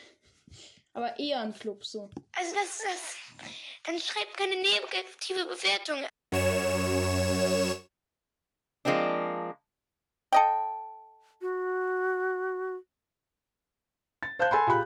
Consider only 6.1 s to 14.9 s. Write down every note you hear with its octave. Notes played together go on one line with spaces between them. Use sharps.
F#2 C#5 E7
F3 G#3 A#3 C4 D4
A4 D#5 G5
F#4
A6
C5 F5 A5 F#6 G6
A4 G#5 B5 C6
A#2 G4 G#4 B5 F#6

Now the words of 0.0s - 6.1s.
Aber eher ein Club, so. Also das, das, dann schreibt keine negative Bewertung.